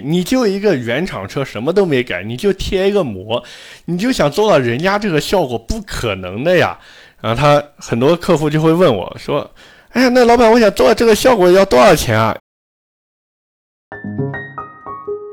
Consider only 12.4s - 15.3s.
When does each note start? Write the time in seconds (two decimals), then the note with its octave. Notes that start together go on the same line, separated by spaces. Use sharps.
13.92 A6
14.04 G#2
14.18 C#3
14.34 A#6
14.58 D#6
14.86 C#6
15.07 G#4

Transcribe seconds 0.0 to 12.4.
你就一个原厂车，什么都没改，你就贴一个膜，你就想做到人家这个效果，不可能的呀。然后他很多客户就会问我说。哎呀，那老板，我想做这个效果要多少钱啊？